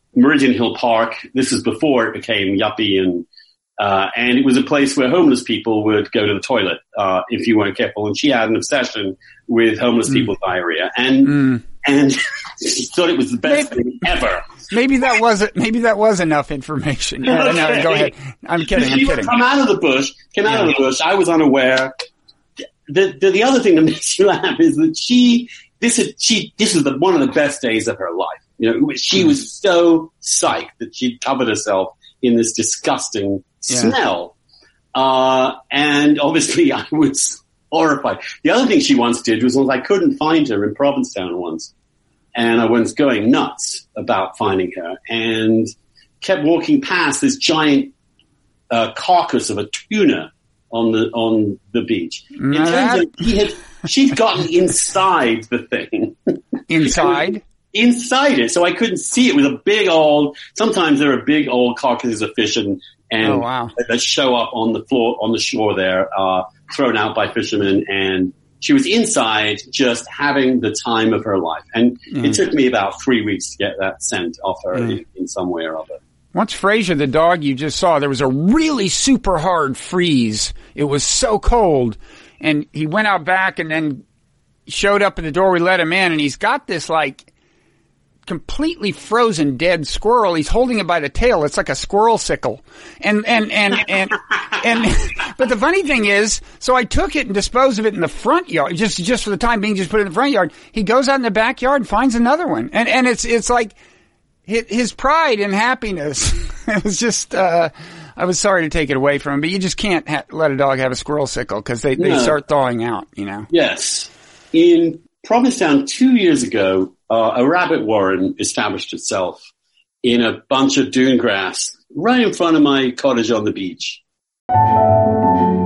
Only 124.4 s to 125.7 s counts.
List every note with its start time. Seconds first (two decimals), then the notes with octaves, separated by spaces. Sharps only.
124.49 F#5
124.53 A2 A5
124.65 F#5
124.71 A3 E5
124.88 A2
125.06 A3
125.11 F#5
125.22 F#2 A5
125.40 F#3 A3